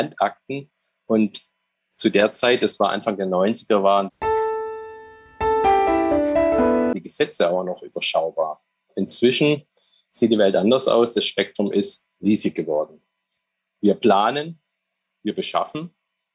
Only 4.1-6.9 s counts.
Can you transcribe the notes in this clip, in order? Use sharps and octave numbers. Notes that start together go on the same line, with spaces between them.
A4 A5
A4 A5
G4 G5
E4 E5
D4 D5
E4 E5
A4
B3 B4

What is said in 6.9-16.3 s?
die Gesetze auch noch überschaubar. Inzwischen sieht die Welt anders aus. Das Spektrum ist riesig geworden. Wir planen, wir beschaffen,